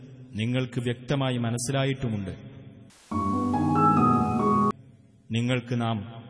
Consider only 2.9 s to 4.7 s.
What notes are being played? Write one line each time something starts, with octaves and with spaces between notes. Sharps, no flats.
G2 C#6
B3
D#3 G#5
G#3 E6
B2 D#6
B2
G#3 C#6